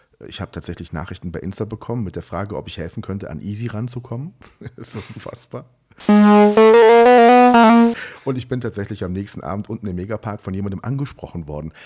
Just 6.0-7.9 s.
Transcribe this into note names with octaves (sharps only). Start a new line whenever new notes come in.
G#3
A3
A#3
A3
A#3
B3
A#3
B3
A#3
A3
A#3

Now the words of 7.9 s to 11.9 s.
Und ich bin tatsächlich am nächsten Abend unten im Megapark von jemandem angesprochen worden.